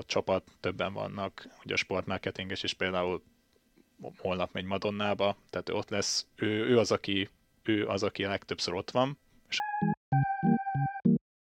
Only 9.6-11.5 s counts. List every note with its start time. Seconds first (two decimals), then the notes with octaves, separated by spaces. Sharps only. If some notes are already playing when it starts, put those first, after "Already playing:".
Already playing: G#5
9.81 E3 G#3
10.12 C#3 G5
10.43 E3 G3 A#3
10.75 C#3
11.05 E3 G3 A#3